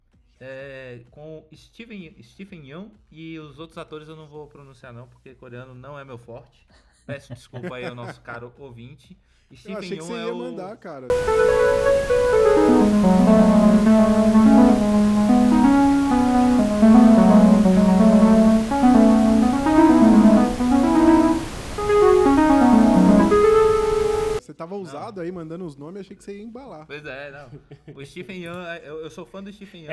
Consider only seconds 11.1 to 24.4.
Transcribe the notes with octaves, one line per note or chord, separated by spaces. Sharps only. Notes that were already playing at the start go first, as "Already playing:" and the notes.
Already playing: B4
A4
B4
C#5
B4
C#5
B4
A4
G#4
D#4
B3
G#3
G#3
F#3
B3
A3
G#3
G#3
G#3
G#3
A3
G#3
A3
C#4
B3
G#3
G#3
G#3
G#3
B3
D#4
C#4
B3
B3
G#3
G#3
A3
B3
A3
F#3
G#3
F#3
G#3
F#3
G#3
F#3
A3
G#3
A3
A3
C#4
B3
A3
B3
C#4
D#4
E4
B3
A3
G#3
A3
B3
B3
C#4
E4
D#4
E4
G#4
G#4
F#4
C#4
D#4
C#4
B3
A3
F#3
G#3
E4
G#4
A4
A4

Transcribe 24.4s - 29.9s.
Você tava ousado aí, mandando os nomes, achei que você ia embalar. Pois é, não. O Stephen Young, eu, eu sou fã do Stephen Young.